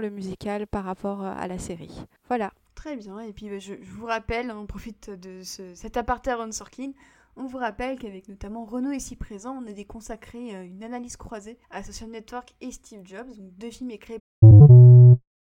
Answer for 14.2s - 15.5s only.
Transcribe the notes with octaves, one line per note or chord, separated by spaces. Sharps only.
A2
G#2
D3
B2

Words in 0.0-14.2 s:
le musical par rapport à la série. Voilà. Très bien. Et puis bah, je, vous rappelle, on profite de cet aparté Ron Sorkin. On vous rappelle qu'avec notamment Renaud ici présent, on a consacré euh, une analyse croisée à Social Network et Steve Jobs, donc deux films créés